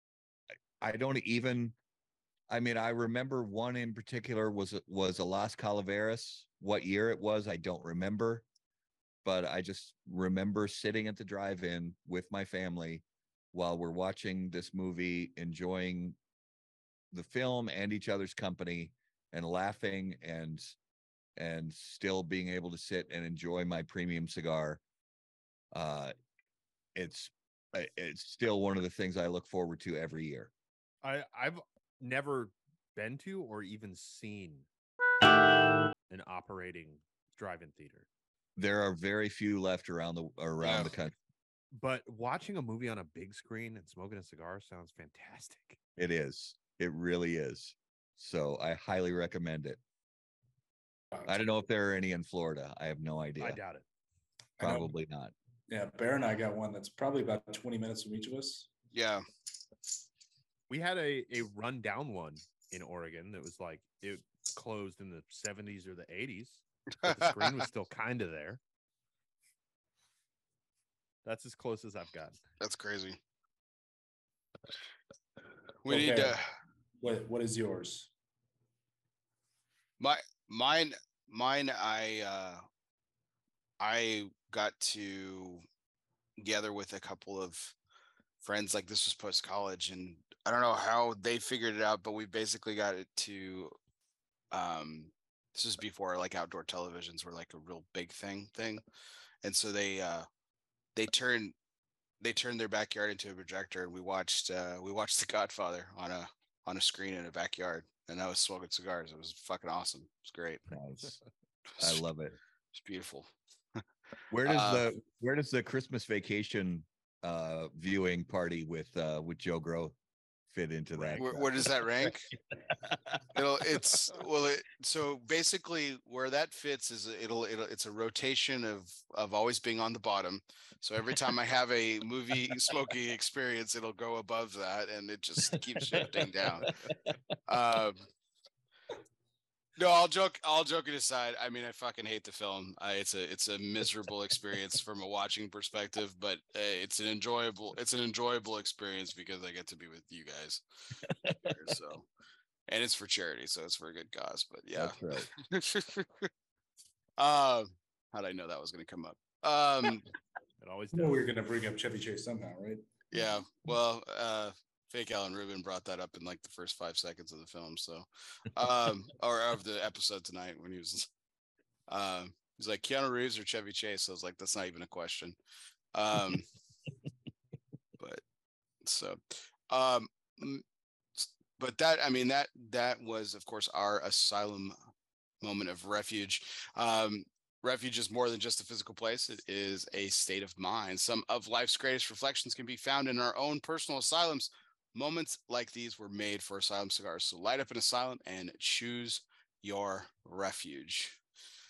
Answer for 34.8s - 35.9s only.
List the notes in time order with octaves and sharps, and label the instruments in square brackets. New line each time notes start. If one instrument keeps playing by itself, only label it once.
[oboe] B4
[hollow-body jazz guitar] A2 D#3 G4 [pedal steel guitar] E5 F#5 [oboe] G5